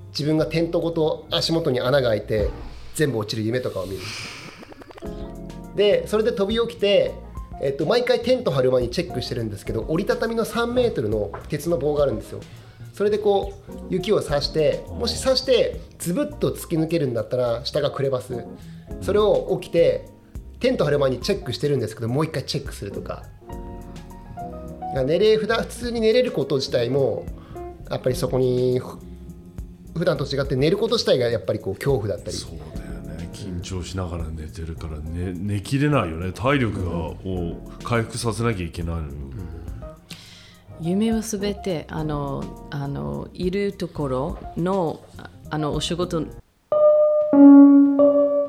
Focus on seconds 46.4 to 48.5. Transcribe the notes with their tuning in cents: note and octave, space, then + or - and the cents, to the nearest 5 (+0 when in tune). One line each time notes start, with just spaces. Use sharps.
D5 +45
C#4 +25
D5 -35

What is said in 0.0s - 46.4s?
自分がテントごと足元に穴が開いて全部落ちる夢とかを見る。でそれで飛び起きて、えっと、毎回テント張る前にチェックしてるんですけど折りたたみの3メートルの鉄の棒があるんですよ。それでこう雪を刺してもし刺してズブッと突き抜けるんだったら下がクレバス。それを起きてテント張る前にチェックしてるんですけどもう一回チェックするとか。寝れ普段普通に寝れること自体もやっぱりそこに普段と違って寝ること自体がやっぱりこう恐怖だったり。そうだよね。緊張しながら寝てるから寝寝きれないよね。体力がを回復させなきゃいけないのよ、夢はすべてあのあのいるところのああのお仕事